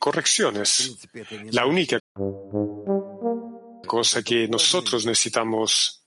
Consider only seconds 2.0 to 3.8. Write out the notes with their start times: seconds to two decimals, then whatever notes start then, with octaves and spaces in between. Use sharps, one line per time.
2.18 G2
2.53 G#2
2.87 G3
3.23 A#3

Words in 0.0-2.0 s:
correcciones. La única